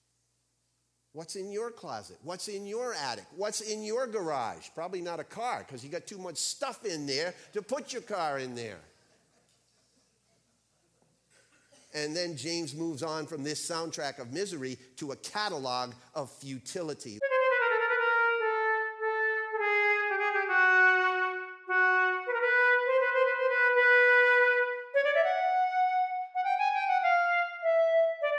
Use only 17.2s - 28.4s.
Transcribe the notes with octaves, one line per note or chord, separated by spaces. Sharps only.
C#5
C5
C5
B4
A#4
A4
A#4
B4
A#4
A4
A4
A4
G#4
G4
G#4
G4
F#4
F#4
B4
A#4
B4
C5
B4
C5
B4
C5
B4
B4
C#5
D5
E5
F#5
F#5
G5
G#5
G5
F#5
F5
E5
D5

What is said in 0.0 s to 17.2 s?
What's in your closet? What's in your attic? What's in your garage? Probably not a car because you got too much stuff in there to put your car in there. And then James moves on from this soundtrack of misery to a catalog of futility.